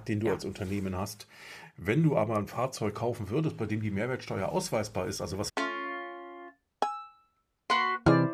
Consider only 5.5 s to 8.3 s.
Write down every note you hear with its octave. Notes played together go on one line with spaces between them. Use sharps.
A3 C#4 F4
G#5 E6
A#3 F#4 B4 C6
C3 E3 D#4 E4 G#4 C5 D5 F6